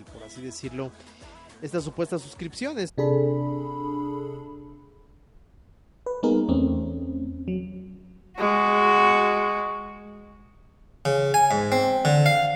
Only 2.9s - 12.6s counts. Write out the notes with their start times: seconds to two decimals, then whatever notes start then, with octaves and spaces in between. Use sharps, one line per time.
2.98 C3 D4 G#4 A4 B5
6.06 B4
6.23 G3 A#3 B3 D#4 G#4 A#4
6.48 E2 A3 C4 C#4
7.48 F#3
8.39 G#3 F#4
11.05 C#3
11.34 G#5
11.51 G#2
11.72 C4
12.05 D3
12.26 F5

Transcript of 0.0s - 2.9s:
por así decirlo, estas supuestas suscripciones.